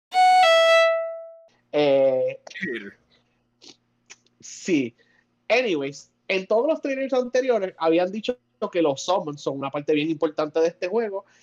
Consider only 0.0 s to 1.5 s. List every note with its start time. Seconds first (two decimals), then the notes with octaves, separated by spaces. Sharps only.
0.13 F#5
0.43 E5